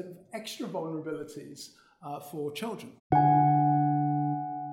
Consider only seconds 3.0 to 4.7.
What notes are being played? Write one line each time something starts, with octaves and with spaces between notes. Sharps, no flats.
D3 F#5 G#5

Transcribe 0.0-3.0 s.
of extra vulnerabilities uh, for children.